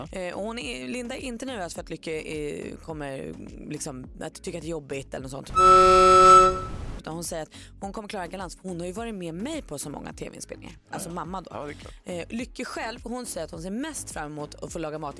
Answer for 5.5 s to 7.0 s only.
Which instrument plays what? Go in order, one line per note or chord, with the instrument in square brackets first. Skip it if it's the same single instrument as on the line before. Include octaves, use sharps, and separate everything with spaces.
[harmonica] F#3 E6